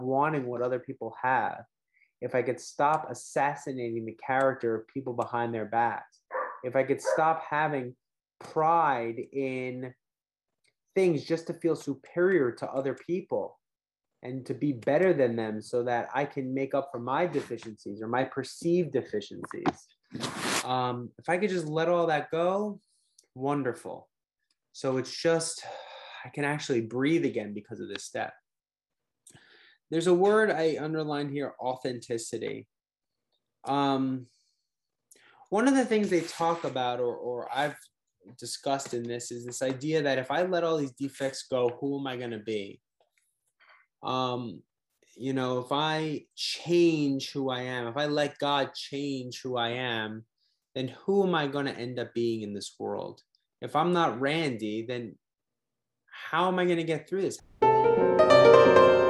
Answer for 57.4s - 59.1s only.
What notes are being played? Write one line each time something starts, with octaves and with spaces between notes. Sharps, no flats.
C3 A4
A#4
F#3 C4
D#5
C3 D5
A#4
C5
F#3 C4
C5